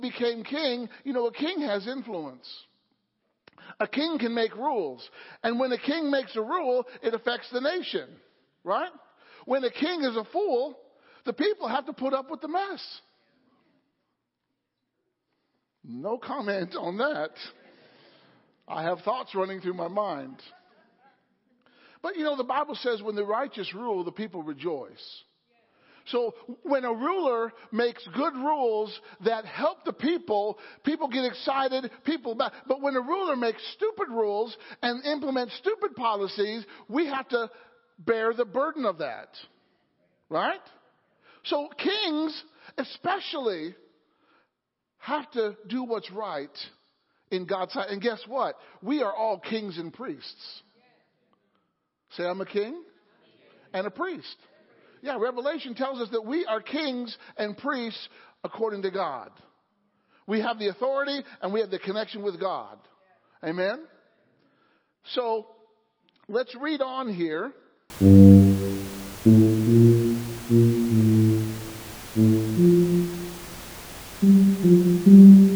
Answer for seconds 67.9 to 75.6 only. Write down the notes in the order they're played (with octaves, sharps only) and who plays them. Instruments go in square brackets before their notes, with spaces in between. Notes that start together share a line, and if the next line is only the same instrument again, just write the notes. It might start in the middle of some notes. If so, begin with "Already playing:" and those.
[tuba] G2
A2
A#2
A#2
A2
A2
F3
G3
F3
G3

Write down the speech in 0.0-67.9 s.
became king, you know, a king has influence. A king can make rules. And when a king makes a rule, it affects the nation. Right? When a king is a fool, the people have to put up with the mess. No comment on that. I have thoughts running through my mind. But you know, the Bible says when the righteous rule, the people rejoice. So when a ruler makes good rules that help the people, people get excited, people, but when a ruler makes stupid rules and implements stupid policies, we have to bear the burden of that. Right? So kings, especially, have to do what's right in God's sight. And guess what? We are all kings and priests. Say, I'm a king and a priest. Yeah, Revelation tells us that we are kings and priests according to God. We have the authority and we have the connection with God. Amen? So, let's read on here.